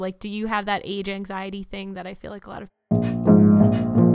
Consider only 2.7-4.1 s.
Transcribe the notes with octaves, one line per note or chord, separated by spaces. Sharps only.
A#1
G#2 F3
A#1
A#2 F3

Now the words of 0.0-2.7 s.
Like do you have that age anxiety thing that I feel like a lot of